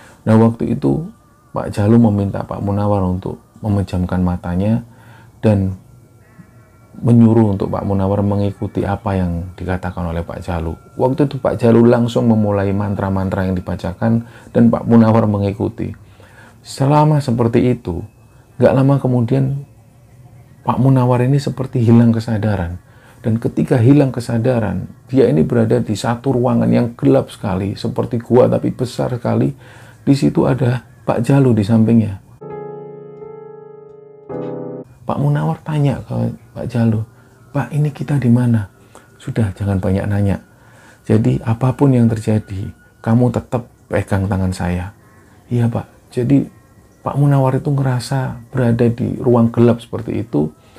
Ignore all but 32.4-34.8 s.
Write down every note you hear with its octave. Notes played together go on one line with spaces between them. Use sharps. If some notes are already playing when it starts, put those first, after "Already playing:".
Already playing: D3 F3 B3 D4 G#4 A4
G#4
A4
C3 E3 B3 D4 G#4